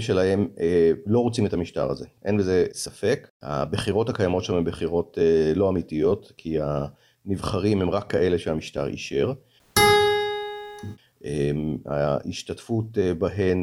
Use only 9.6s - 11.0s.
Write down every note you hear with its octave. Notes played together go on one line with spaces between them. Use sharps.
G#4